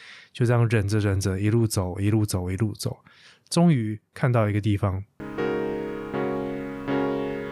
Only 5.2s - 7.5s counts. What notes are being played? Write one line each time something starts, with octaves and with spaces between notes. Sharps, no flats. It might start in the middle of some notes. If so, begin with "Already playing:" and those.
Already playing: C#3 G#3 D#4 A#4
C#3 G#3 D#4 F#4 A#4
C#3 G#3 C#4 F#4 A#4
C#3 G#3 C#4 F#4 A#4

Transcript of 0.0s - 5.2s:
就这样忍着忍着，一路走，一路走，一路走，终于看到一个地方，